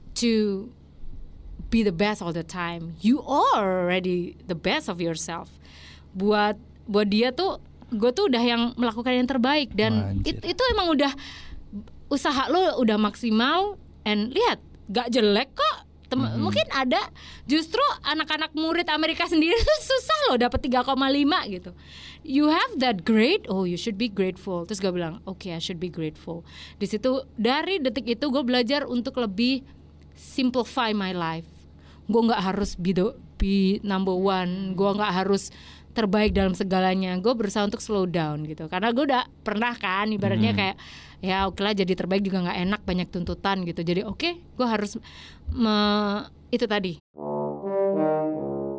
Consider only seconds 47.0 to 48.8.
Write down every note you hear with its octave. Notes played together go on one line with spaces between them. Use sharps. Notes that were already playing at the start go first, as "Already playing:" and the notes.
D2
G3
D#3
C#2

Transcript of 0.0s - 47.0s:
to be the best all the time. You are already the best of yourself. Buat buat dia tuh Gue tuh udah yang melakukan yang terbaik. Dan Anjir. it- itu emang udah usaha lo udah maksimal. And lihat gak jelek kok Tem- mungkin ada justru anak-anak murid Amerika sendiri susah loh dapat 3,5 gitu. You have that grade oh you should be grateful. Terus gue bilang oke I should be grateful. Di situ dari detik itu gue belajar untuk lebih simplify my life. Gue nggak harus be the be number one. Gue nggak harus terbaik dalam segalanya. Gue berusaha untuk slow down gitu. Karena gue udah pernah kan ibaratnya kayak ya oke lah jadi terbaik juga nggak enak banyak tuntutan gitu jadi oke gue harus me- itu tadi